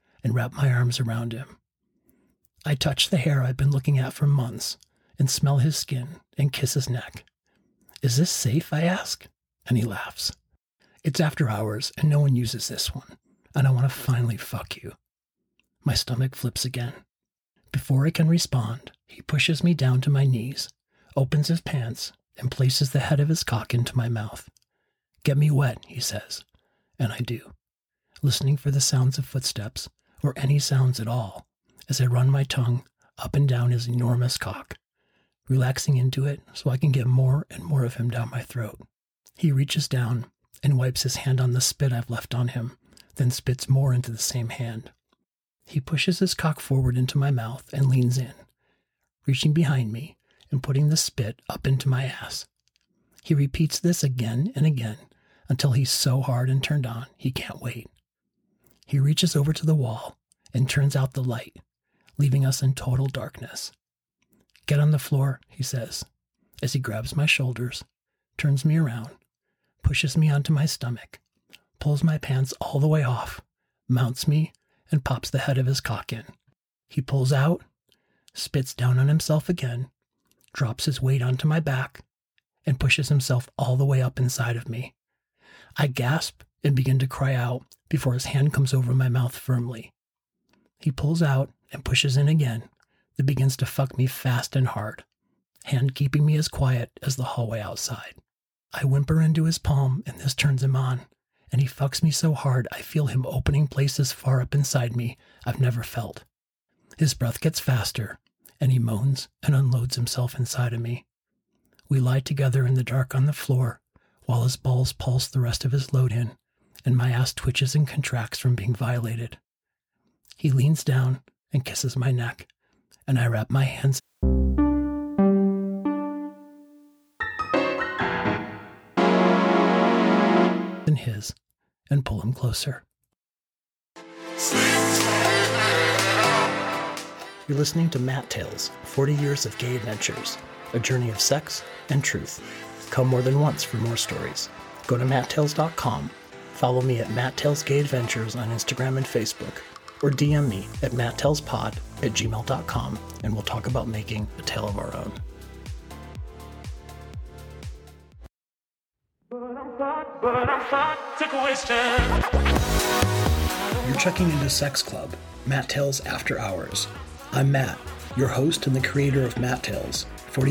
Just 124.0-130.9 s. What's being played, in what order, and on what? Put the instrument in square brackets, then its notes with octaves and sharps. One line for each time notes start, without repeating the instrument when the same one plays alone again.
[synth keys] C2
D4
G3
D4
[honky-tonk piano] E6 A6 A#6
D#6
C#4 D#4 E4 F#4 C5 C#5
C6 E6 F#6 A#6
F1 A#1 F2 G4 G6 G#6
A#1 G#2 G#3
[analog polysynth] F#3 G#3 A#3 C#4 E4 F4